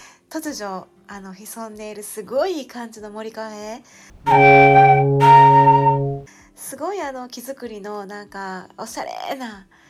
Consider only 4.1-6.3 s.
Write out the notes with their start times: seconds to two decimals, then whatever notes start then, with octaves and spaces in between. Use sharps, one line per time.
4.27 C#3 G5 A#5
5.21 A#5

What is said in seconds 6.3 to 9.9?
すごいあの木造りのなんかおしゃれな